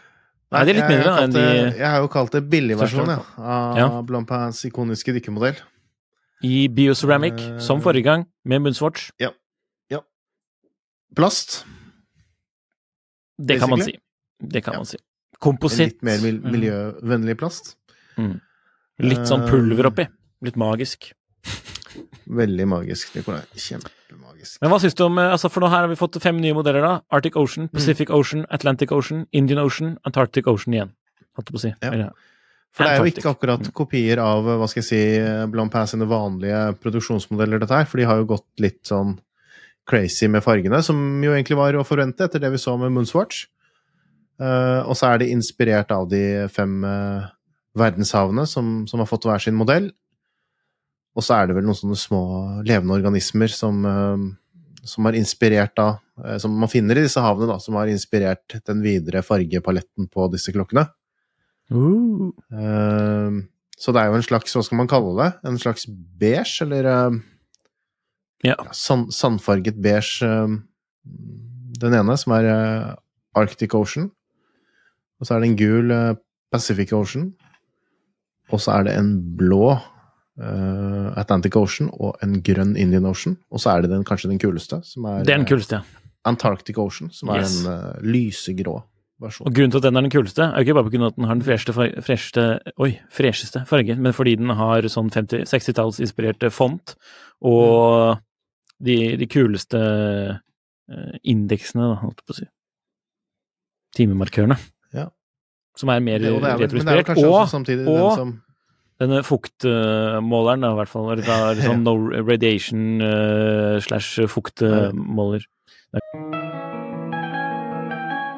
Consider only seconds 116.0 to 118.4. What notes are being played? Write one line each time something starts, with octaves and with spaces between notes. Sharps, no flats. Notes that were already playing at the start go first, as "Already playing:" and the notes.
Already playing: D#5
D#3
E3 E5
C#4
A#3
E3
E3 G#5
G5
C#4 G#5
A#3
E3
E3 G5
C#4 G#5